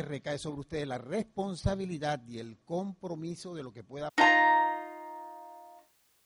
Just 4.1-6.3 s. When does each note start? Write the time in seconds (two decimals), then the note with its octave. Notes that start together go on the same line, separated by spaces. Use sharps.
4.18 D#4 F4 A#5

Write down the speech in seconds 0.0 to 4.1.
recae sobre ustedes la responsabilidad y el compromiso de lo que pueda